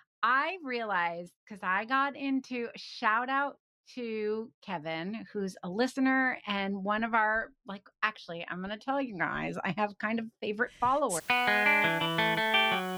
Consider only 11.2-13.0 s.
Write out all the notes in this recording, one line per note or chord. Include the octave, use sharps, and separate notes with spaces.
B3
G#3
D4
E3
E3
A3
A3
G4
F#3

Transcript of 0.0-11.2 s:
I realized because I got into shout out to Kevin, who's a listener and one of our like. Actually, I'm going to tell you guys, I have kind of favorite followers.